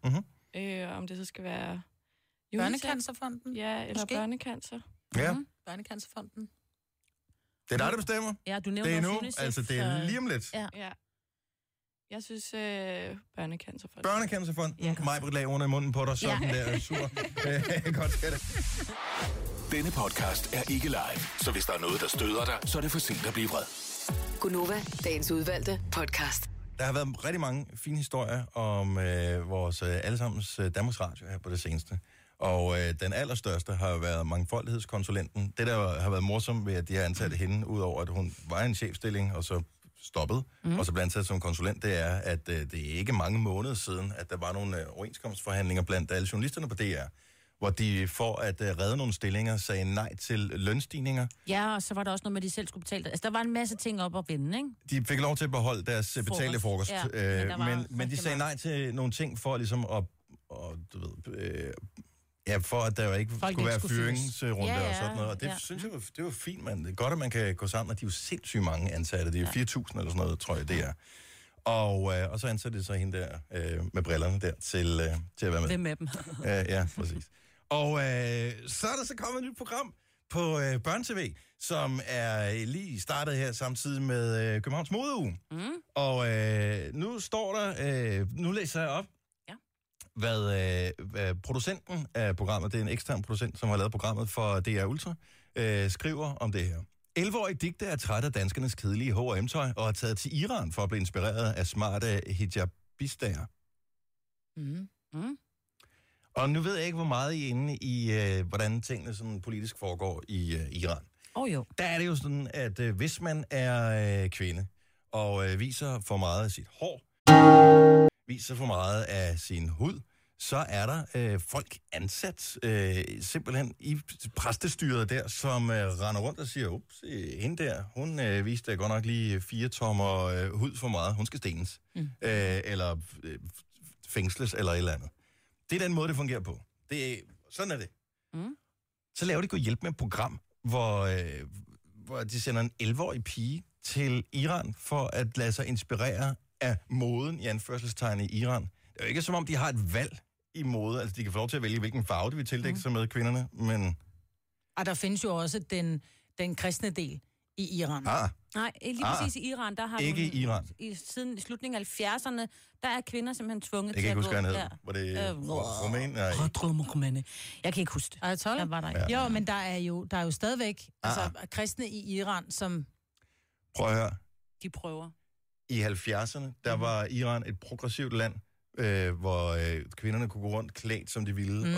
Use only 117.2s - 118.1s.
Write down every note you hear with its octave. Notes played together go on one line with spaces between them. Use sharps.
D#3 C#4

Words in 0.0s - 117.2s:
Mhm. Øh, om det så skal være... UNICEF, Børnecancerfonden. Ja, eller Måske. børnecancer. Ja, Mm. Børnecancerfonden. det er dig, der bestemmer. Ja, du nævnte Det er nu, UNICEF, altså det er lige om lidt. Ja. Ja. Jeg synes, øh, børnecancerfonden. Børnecancerfonden. Ja. Mig på lag under i munden på dig, sådan Ja. der. Super. Øh, Godt skal det. Denne podcast er ikke live, så hvis der er noget, der støder dig, så er det for sent at blive vred. Gunova, dagens udvalgte podcast. Der har været rigtig mange fine historier om øh, vores øh, allesammens øh, Danmarks Radio her på det seneste. Og øh, den allerstørste har været mangfoldighedskonsulenten. Det, der har været morsomt ved, at de har ansat hende, udover at hun var i en chefstilling, og så stoppede, mm. og så blev ansat som konsulent, det er, at øh, det er ikke mange måneder siden, at der var nogle øh, overenskomstforhandlinger blandt alle journalisterne på DR, hvor de for at øh, redde nogle stillinger sagde nej til lønstigninger. Ja, og så var der også noget med, at de selv skulle betale. Altså, der var en masse ting op at vinde, ikke? De fik lov til at beholde deres frokost. betalte frokost, Ja, ja, men øh, men, rigtig men de sagde nej til nogle ting for ligesom at, og, du ved, øh, ja, for at der jo ikke Folk skulle ikke være skulle fyringsrunde Ja, og ja, sådan noget. Og det ja. synes jeg, var, det var fint, man. Det er godt, at man kan gå sammen, og de er jo sindssygt mange ansatte. Det er jo 4.000 eller sådan noget, tror jeg, det er. Og, øh, og så ansatte de så hende der øh, med brillerne der til, øh, til at være med. Hvem af dem? Øh, ja, præcis. Og øh, så er der så kommet et nyt program på øh, Børn-TV, som er lige startet her samtidig med øh, Københavns Modeuge. Mm. Og øh, nu står der, øh, nu læser jeg op, Ja. hvad, øh, hvad producenten af programmet, det er en ekstern producent, som har lavet programmet for DR Ultra, øh, skriver om det her. 11-årig digte er træt af danskernes kedelige H&M-tøj og har taget til Iran for at blive inspireret af smarte hijabistager. Mm. Mm. Og nu ved jeg ikke, hvor meget I er inde i, øh, hvordan tingene sådan politisk foregår i øh, Iran. Oh, jo. Der er det jo sådan, at øh, hvis man er øh, kvinde, og øh, viser for meget af sit hår,